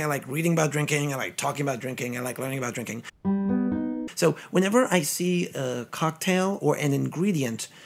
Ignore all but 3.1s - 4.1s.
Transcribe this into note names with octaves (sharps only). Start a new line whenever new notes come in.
G3
B3
D#4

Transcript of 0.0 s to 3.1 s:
I like reading about drinking. I like talking about drinking. I like learning about drinking.